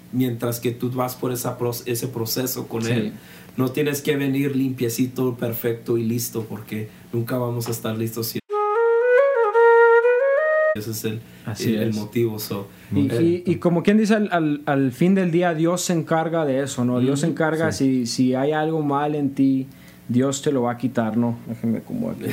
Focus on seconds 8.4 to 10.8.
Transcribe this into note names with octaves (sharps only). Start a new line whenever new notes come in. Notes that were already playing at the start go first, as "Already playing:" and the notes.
G#4
A#4
B4
C#5
A#4
G#4
A#4
B4
C#5
D#5